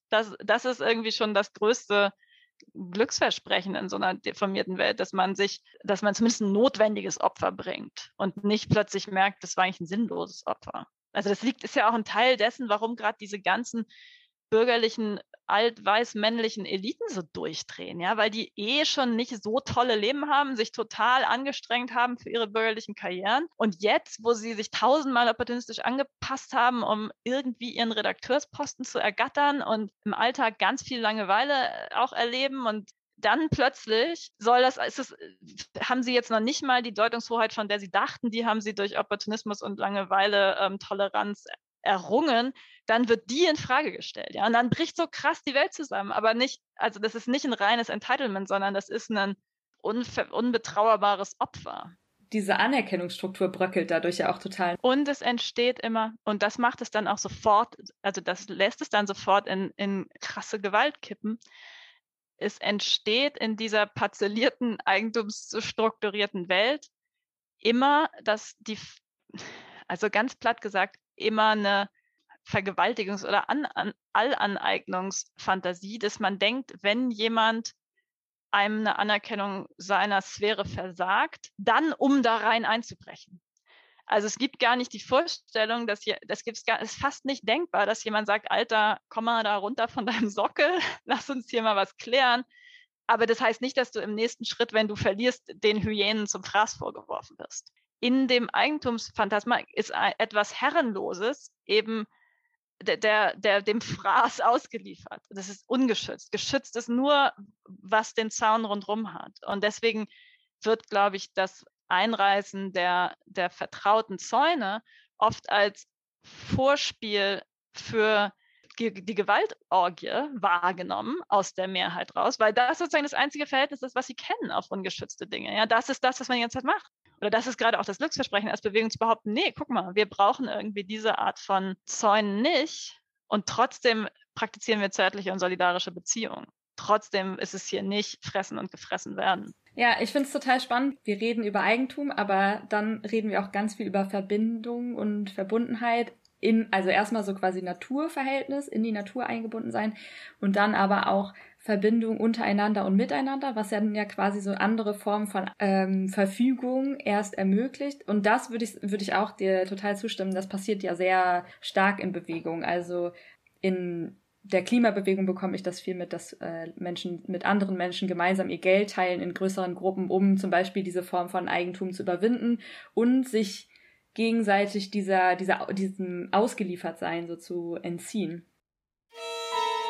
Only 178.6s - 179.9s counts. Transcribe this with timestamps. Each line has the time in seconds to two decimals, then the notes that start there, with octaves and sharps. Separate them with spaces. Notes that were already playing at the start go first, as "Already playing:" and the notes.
179.13 A#4 E5
179.52 A4 A#5 B5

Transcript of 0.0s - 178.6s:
Das, das ist irgendwie schon das größte Glücksversprechen in so einer deformierten Welt, dass man sich, dass man zumindest ein notwendiges Opfer bringt und nicht plötzlich merkt, das war eigentlich ein sinnloses Opfer. Also das liegt, ist ja auch ein Teil dessen, warum gerade diese ganzen bürgerlichen alt-weiß-männlichen Eliten so durchdrehen, ja, weil die eh schon nicht so tolle Leben haben, sich total angestrengt haben für ihre bürgerlichen Karrieren. Und jetzt, wo sie sich tausendmal opportunistisch angepasst haben, um irgendwie ihren Redakteursposten zu ergattern und im Alltag ganz viel Langeweile auch erleben und dann plötzlich soll das, ist es, haben sie jetzt noch nicht mal die Deutungshoheit, von der sie dachten, die haben sie durch Opportunismus und Langeweile, ähm, Toleranz errungen, dann wird die in Frage gestellt. Ja, und dann bricht so krass die Welt zusammen. Aber nicht, also das ist nicht ein reines Entitlement, sondern das ist ein unbetrauerbares Opfer. Diese Anerkennungsstruktur bröckelt dadurch ja auch total. Und es entsteht immer, und das macht es dann auch sofort, also das lässt es dann sofort in, in krasse Gewalt kippen. Es entsteht in dieser parzellierten, eigentumsstrukturierten Welt immer, dass die, also ganz platt gesagt, immer eine Vergewaltigungs- oder An An Allaneignungsfantasie, dass man denkt, wenn jemand einem eine Anerkennung seiner Sphäre versagt, dann um da rein einzubrechen. Also es gibt gar nicht die Vorstellung, dass hier, das gibt's gar, ist fast nicht denkbar, dass jemand sagt, Alter, komm mal da runter von deinem Sockel, lass uns hier mal was klären. Aber das heißt nicht, dass du im nächsten Schritt, wenn du verlierst, den Hyänen zum Fraß vorgeworfen wirst in dem Eigentumsphantasma ist etwas Herrenloses eben der, der, der dem Fraß ausgeliefert. Das ist ungeschützt. Geschützt ist nur, was den Zaun rundrum hat. Und deswegen wird, glaube ich, das Einreißen der, der vertrauten Zäune oft als Vorspiel für die Gewaltorgie wahrgenommen aus der Mehrheit raus, weil das sozusagen das einzige Verhältnis ist, was sie kennen auf ungeschützte Dinge. Ja, das ist das, was man die ganze Zeit macht. Oder das ist gerade auch das Glücksversprechen als Bewegung zu behaupten, nee, guck mal, wir brauchen irgendwie diese Art von Zäunen nicht und trotzdem praktizieren wir zärtliche und solidarische Beziehungen. Trotzdem ist es hier nicht fressen und gefressen werden. Ja, ich finde es total spannend. Wir reden über Eigentum, aber dann reden wir auch ganz viel über Verbindung und Verbundenheit in, also erstmal so quasi Naturverhältnis, in die Natur eingebunden sein und dann aber auch Verbindung untereinander und miteinander, was ja dann ja quasi so andere Formen von ähm, Verfügung erst ermöglicht. Und das würde ich, würde ich auch dir total zustimmen. Das passiert ja sehr stark in Bewegung. Also in der Klimabewegung bekomme ich das viel mit, dass äh, Menschen mit anderen Menschen gemeinsam ihr Geld teilen in größeren Gruppen, um zum Beispiel diese Form von Eigentum zu überwinden und sich gegenseitig dieser, dieser, diesem Ausgeliefertsein so zu entziehen.